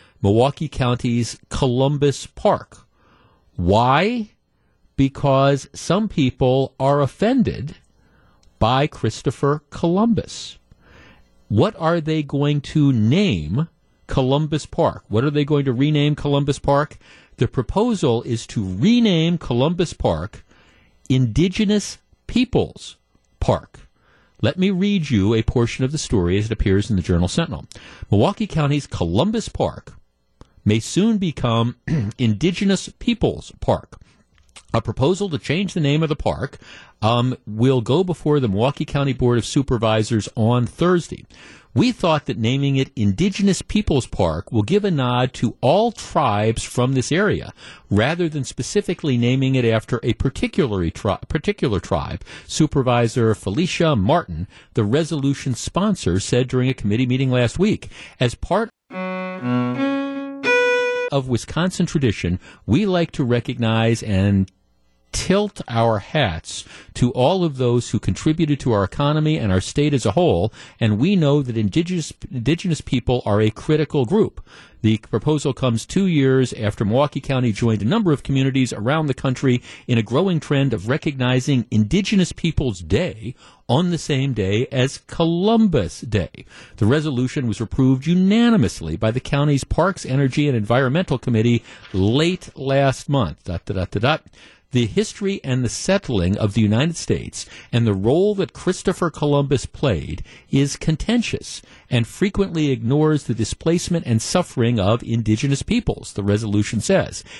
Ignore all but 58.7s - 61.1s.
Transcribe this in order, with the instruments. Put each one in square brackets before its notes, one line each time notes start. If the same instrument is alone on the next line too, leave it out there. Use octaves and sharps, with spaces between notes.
[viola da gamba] F#3
B2
C#4
B4